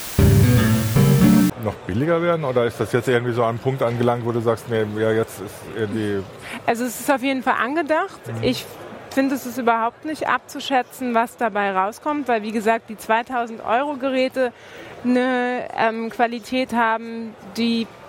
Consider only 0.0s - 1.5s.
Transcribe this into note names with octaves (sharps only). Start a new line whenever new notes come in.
E2 G#2 C#3 G3
B2
A2
C#3 F#3 G3 A#3
C3 F#3 A3 D4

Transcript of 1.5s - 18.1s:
noch billiger werden? Oder ist das jetzt irgendwie so ein Punkt angelangt, wo du sagst, nee, ja, jetzt ist irgendwie. Also, es ist auf jeden Fall angedacht. Mhm. Ich finde, es ist überhaupt nicht abzuschätzen, was dabei rauskommt, weil, wie gesagt, die 2000 Euro Geräte eine ähm, Qualität haben, die